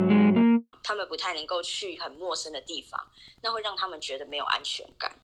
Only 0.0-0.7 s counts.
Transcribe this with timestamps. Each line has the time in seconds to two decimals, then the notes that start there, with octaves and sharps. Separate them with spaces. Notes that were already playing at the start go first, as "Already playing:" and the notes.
Already playing: G#2 F#3
0.10 G#3
0.36 A#3